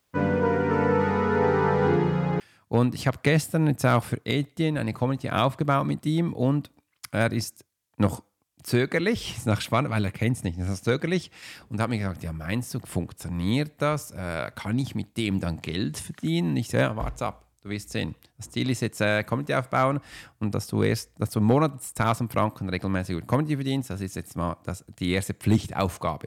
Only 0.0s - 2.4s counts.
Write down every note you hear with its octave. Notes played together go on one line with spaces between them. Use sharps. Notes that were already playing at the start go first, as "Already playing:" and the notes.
F#2 D3 G3 A#3 B4
A#4
A4
G#4
G4
F2 D3 F3 G#4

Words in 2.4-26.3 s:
Und ich habe gestern jetzt auch für Etienne eine Community aufgebaut mit ihm und er ist noch zögerlich, ist noch spannend, weil er kennt es nicht, er ist zögerlich und hat mir gesagt, ja meinst du, funktioniert das? Äh, kann ich mit dem dann Geld verdienen? Ich so, ja, warte ab, du wirst sehen. Das Ziel ist jetzt äh, Community aufbauen und dass du erst, dass du im Monat 1000 Franken regelmäßig über Community verdienst, das ist jetzt mal das, die erste Pflichtaufgabe.